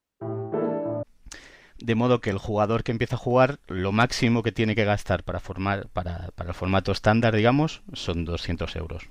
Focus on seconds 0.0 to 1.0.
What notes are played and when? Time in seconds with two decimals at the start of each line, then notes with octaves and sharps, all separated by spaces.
0.21 A2 G4
0.52 E3 A#3 D4 E4 A4
0.85 A2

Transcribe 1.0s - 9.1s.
De modo que el jugador que empieza a jugar, lo máximo que tiene que gastar para, formar, para, para el formato estándar, digamos, son 200 euros.